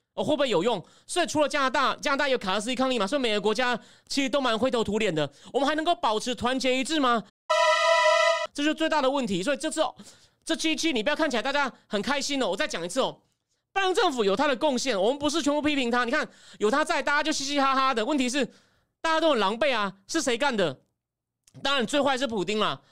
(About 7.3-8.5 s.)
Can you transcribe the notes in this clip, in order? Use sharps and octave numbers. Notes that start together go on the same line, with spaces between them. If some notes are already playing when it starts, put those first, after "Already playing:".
D#5 E5 B5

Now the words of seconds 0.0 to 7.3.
会不会有用？所以除了加拿大，加拿大有卡斯基抗议嘛？所以每个国家其实都蛮灰头土脸的。我们还能够保持团结一致吗？